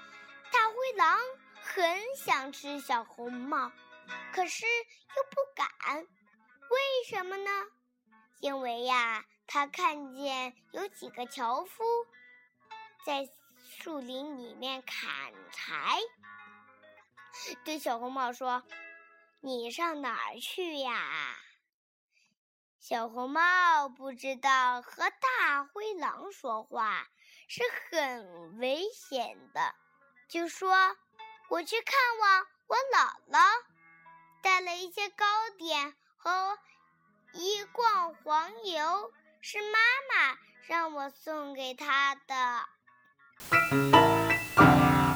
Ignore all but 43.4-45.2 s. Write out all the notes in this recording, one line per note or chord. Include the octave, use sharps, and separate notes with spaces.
E6 F6 B6 D7 E7
C#3
A1 E4 A#4 A5 B5 F#7
B6 E7
C2 F2 D3 G4 D6 F6